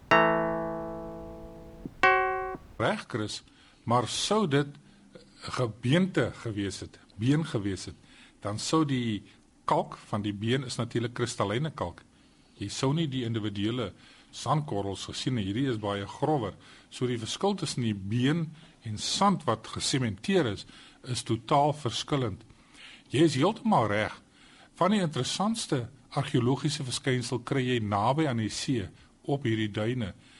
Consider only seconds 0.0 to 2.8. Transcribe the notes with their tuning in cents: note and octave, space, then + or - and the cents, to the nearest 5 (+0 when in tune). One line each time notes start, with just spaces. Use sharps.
E3 +0 A3 +0 A#5 -15
F#4 +30 C5 +45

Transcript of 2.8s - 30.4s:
reg, Chris, maar sou dit gebeente gewees het, been gewees het, dan sou die kalk van die been is natuurlik kristalline kalk. Jy sou nie die individuele sandkorrels gesien nie. Hierdie is baie grower. So die verskil tussen die been en sand wat gesementeer is, is totaal verskillend. Jy is heeltemal reg. Van die interessantste argeologiese verskynsel kry jy naby aan die see op hierdie duine.